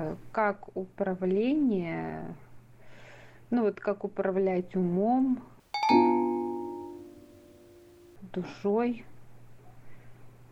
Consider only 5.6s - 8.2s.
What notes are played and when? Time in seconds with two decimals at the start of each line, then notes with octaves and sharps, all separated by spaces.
5.74 G#5
5.83 A5
5.89 B3 D4 F4 G#5 A#5